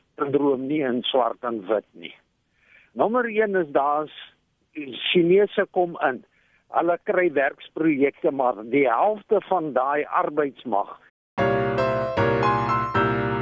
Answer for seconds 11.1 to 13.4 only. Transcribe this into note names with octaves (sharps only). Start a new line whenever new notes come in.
C2 A#2 G3 C#5 F5
C5 E5
C2 A#2 G3 A#4 C#5
G#5 C6
C6 E6
C2 A#2 G3 E6 G6